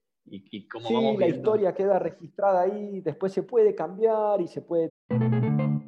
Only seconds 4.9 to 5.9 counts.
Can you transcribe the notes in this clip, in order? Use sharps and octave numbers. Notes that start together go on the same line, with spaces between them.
B2 A3 B4
A4
G#4
D3 A3 A4
C5